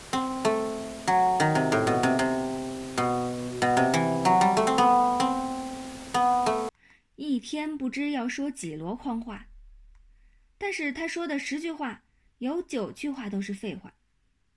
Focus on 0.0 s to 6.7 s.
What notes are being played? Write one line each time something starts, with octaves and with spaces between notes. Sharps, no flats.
C4
A3
F#3
D#3
C3
A2
B2
C3
C3
B2
B2
C3
E3
F#3
G3
A3
C4
B3
C4
B3
A3